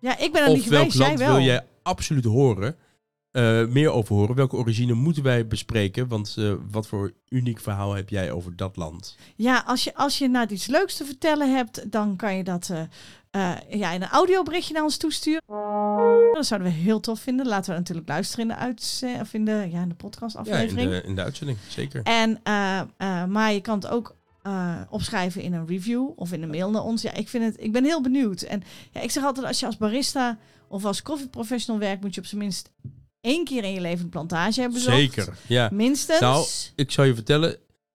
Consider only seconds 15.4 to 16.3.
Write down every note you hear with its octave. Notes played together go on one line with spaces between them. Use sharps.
G#3
A#4